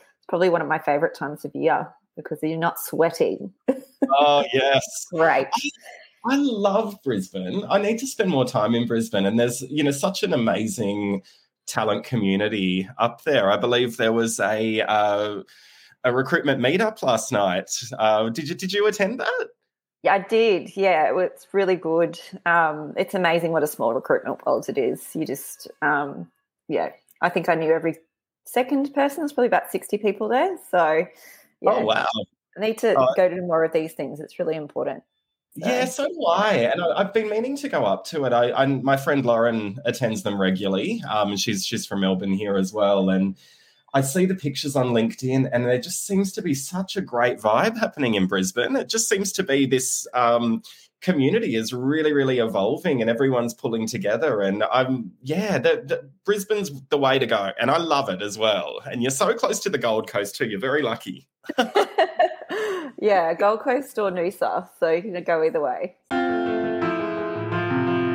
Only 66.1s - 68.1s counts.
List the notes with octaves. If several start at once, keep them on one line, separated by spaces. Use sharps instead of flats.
C4 F4
A3
A3
A3
F3 E4
G#3
G#3
A2
F3 F4
C3
F3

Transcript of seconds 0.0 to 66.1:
it's probably one of my favourite times of year because you're not sweating. Oh yes, great. I love Brisbane. I need to spend more time in Brisbane, and there's you know such an amazing talent community up there. I believe there was a uh, a recruitment meetup last night. Uh, did you did you attend that? Yeah, I did. Yeah, it's really good. Um, it's amazing what a small recruitment world it is. You just, um, yeah, I think I knew every second person. There's probably about sixty people there. So, yeah, oh wow, I need to oh. go to more of these things. It's really important. So. Yeah, so do I, and I, have been meaning to go up to it. I, I, my friend Lauren attends them regularly. Um, she's she's from Melbourne here as well, and I see the pictures on LinkedIn, and there just seems to be such a great vibe happening in Brisbane. It just seems to be this um, community is really, really evolving, and everyone's pulling together. And I'm, yeah, the, the, Brisbane's the way to go, and I love it as well. And you're so close to the Gold Coast too. You're very lucky. yeah, Gold Coast or Noosa, so you can go either way.